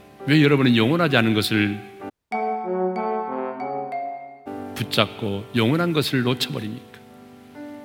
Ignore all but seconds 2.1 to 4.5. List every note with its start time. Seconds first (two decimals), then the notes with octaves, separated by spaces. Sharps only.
2.32 A3 F#5
2.64 F#3
2.96 A3 F#5
3.28 C3
3.60 C#3 F#5
3.92 F5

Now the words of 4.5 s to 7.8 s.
붙잡고 영원한 것을 놓쳐버립니까?